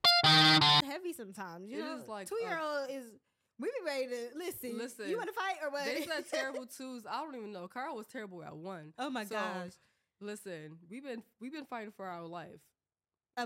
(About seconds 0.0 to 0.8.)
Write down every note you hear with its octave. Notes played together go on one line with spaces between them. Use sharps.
F5
D#3 D#4
D3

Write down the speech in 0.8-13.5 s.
heavy sometimes you It know is like uh, two year old is we be ready to listen Listen, you want to fight or what They said terrible twos. I don't even know. Carl was terrible at one. oh my So, gosh Listen, we've been we've been fighting for our life. a